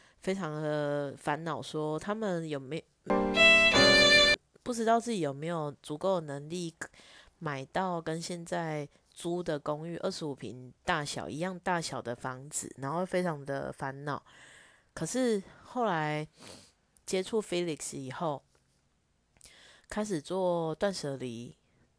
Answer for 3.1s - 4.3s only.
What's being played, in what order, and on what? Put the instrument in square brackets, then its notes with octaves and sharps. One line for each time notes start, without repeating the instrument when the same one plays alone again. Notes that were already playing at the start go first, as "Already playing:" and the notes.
Already playing: [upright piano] G3 A#3 D4 G4 C5
[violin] E5
[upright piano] C2 B2 G#3 C#4 [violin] D5